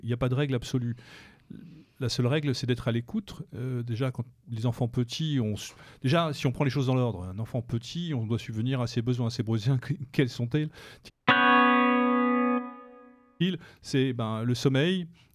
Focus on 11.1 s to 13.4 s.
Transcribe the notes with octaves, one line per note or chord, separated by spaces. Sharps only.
B3 C#4 C#5 F#6 G6